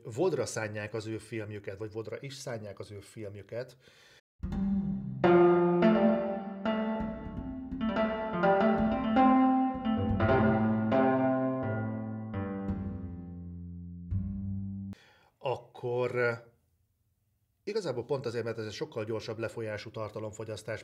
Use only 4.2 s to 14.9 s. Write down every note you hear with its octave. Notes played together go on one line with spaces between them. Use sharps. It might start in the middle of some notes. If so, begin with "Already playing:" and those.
F3
G3
C3
F3
A3
G3
A3
D4
D4
C4
C4
A3
G3
A3
F3
G3
A3
D4
C4
A3
C4
C4
A3
G2
G2
A2
C3
A2
C3
A2
G2
F2
G2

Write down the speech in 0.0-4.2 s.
vodra szánják az ő filmjüket, vagy vodra is szánják az ő filmjüket,